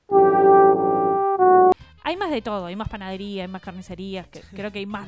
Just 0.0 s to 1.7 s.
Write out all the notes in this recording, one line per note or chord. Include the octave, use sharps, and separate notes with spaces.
A1 G2 F#3 A3 G4
G4
A#1 A2 G3 F#4